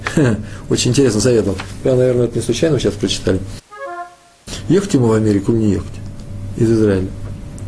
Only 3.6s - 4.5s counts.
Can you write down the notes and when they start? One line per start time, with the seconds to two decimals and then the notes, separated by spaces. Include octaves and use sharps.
3.72 G#4
3.79 C#5
3.86 F4